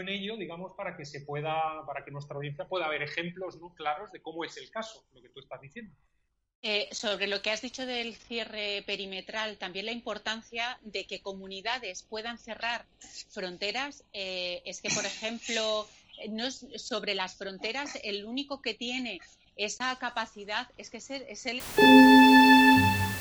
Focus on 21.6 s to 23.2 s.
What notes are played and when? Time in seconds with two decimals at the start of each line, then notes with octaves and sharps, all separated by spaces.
21.78 C4 G#4 A5
22.76 G2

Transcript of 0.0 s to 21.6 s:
en ello, digamos, para que se pueda, para que nuestra audiencia pueda ver ejemplos ¿no? claros de cómo es el caso, lo que tú estás diciendo. Eh, sobre lo que has dicho del cierre perimetral, también la importancia de que comunidades puedan cerrar fronteras. Eh, es que, por ejemplo, no sobre las fronteras, el único que tiene esa capacidad es que es el